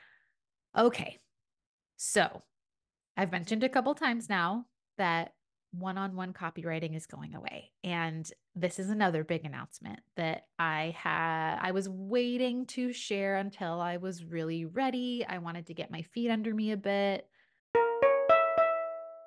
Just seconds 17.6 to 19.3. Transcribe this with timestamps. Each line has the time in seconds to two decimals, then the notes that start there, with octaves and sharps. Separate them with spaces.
17.75 A#4
18.02 C#5
18.30 E5
18.58 E5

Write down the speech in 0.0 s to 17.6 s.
Okay. So I've mentioned a couple times now that one on one copywriting is going away. And this is another big announcement that I had, I was waiting to share until I was really ready. I wanted to get my feet under me a bit.